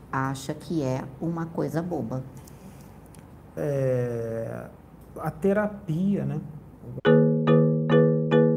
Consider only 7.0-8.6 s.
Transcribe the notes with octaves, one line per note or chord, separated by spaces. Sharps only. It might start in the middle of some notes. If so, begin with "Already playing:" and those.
D#3 A#3 E4 G#4 B4
D#3 A#3 E4 G#4 B4
D#3 A#3 E4 G#4 B4
D#3 A#3 E4 G#4 B4